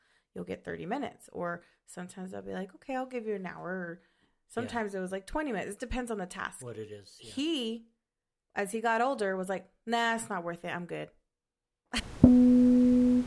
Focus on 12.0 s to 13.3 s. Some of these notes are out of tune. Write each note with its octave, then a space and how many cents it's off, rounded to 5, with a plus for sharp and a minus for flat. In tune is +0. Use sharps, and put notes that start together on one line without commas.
B3 +10